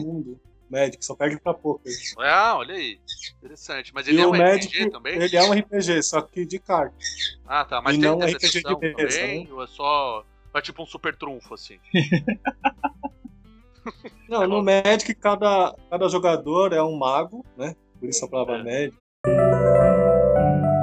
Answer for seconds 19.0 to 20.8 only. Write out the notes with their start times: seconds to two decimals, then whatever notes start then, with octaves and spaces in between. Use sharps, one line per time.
19.24 C2 C3 F#3 D5
19.38 E5
19.52 B4
19.66 C5
19.75 E5
19.80 C2 C3 F#3 D5
20.08 E5
20.36 G2 D3 F#3 F#5
20.63 E5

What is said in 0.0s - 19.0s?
mundo. Magic, só perde pra poker. Ah, olha aí. Interessante. Mas E ele é o um Magic, RPG também? ele é um RPG, só que de carta. Ah, tá. Mas e tem não RPG de mesa, também? Ou é só. É tipo um super trunfo, assim? Não, no Magic, cada, cada jogador é um mago, né? Por isso a palavra É. Magic.